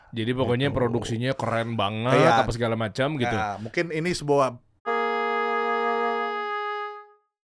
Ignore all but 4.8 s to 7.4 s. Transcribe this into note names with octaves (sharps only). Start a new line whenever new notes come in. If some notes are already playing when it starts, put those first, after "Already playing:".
A#3 G#4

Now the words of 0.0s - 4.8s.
Jadi pokoknya Gitu. produksinya keren banget Iya. apa segala macam gitu. Ya, mungkin ini sebuah